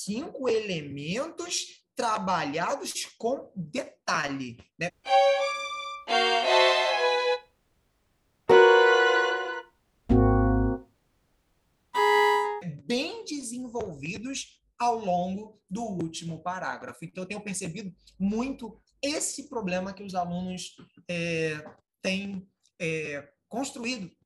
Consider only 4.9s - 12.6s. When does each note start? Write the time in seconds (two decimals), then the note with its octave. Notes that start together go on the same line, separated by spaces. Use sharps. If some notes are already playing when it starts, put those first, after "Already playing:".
5.07 C#5 G5
5.42 D6
6.09 A#3 F#4 F5 G6
6.45 F#4 C5 D#5 E5 A5 C6
6.92 B4 G#5
8.49 F4 F#4 A#4 B4 C#5 F#6
10.09 G#1 A#3 C4 F#4
11.95 G#4 A#5 B5